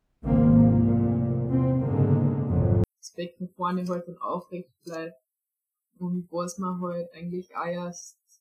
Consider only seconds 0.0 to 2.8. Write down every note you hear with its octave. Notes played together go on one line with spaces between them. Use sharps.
G#1 C#2 G#2 B2 A#3 C4
C2 G#2 F3 A#3
F1 A#2
E2 C3 C4
F#1 G#2 B2 D3 G#3 A#3
G#1 F2 C3 F#3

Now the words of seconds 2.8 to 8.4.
das Becken vorne halt und aufrecht bleibt. Und was man halt eigentlich auch erst